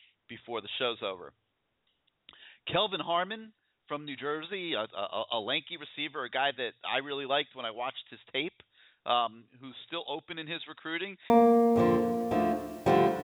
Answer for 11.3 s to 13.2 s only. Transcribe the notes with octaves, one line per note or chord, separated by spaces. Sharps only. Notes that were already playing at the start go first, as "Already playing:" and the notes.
Already playing: A#3
F2 D3 F3
D2 D3 F3
D2 D3 F3 G3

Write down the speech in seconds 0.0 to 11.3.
before the show's over. Kelvin Harmon from New Jersey, a, a, a lanky receiver, a guy that I really liked when I watched his tape. Um, who's still open in his recruiting.